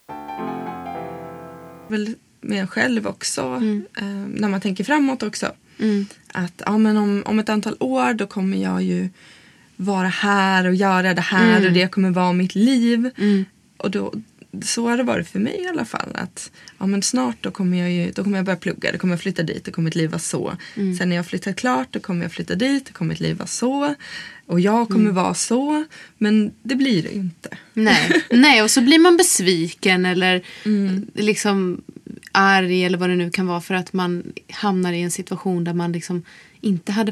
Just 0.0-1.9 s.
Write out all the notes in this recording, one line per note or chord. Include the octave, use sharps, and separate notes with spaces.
D2 G5 A5
G5 A5
C3 F3 A3 C4
F#5 G#5
F2 F#5 G#5
F5 G5
C3 E3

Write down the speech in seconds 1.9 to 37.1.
väl med en själv också, eh, när man tänker framåt också. Mm. Att ja, men om, om ett antal år då kommer jag ju vara här och göra det här och det kommer vara mitt liv. Och då, så har det varit för mig i alla fall. Att ja, men snart då kommer, jag ju, då kommer jag börja plugga, då kommer jag flytta dit, då kommer mitt liv vara så. Sen när jag flyttat klart då kommer jag flytta dit, då kommer mitt liv vara så. Och jag kommer vara så. Men det blir det inte. Nej. Nej, och så blir man besviken eller liksom arg eller vad det nu kan vara för att man hamnar i en situation där man liksom inte hade